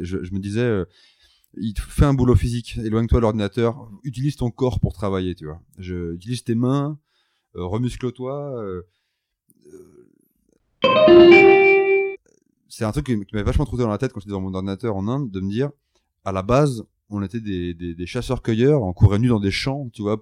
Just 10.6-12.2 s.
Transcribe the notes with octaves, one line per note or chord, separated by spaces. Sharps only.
C5
D#5
F4
F4
G4